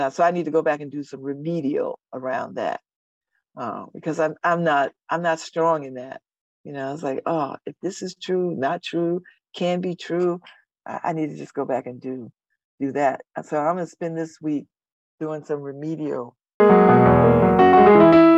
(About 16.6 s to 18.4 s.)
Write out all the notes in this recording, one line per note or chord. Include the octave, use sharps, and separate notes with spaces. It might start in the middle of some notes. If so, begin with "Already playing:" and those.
Already playing: G#3 A#3 G#4
F#3
B2
E2
A#3
F#3
F#2 F#4
G#3 F#4
G#3 G#4
E3
E4
E4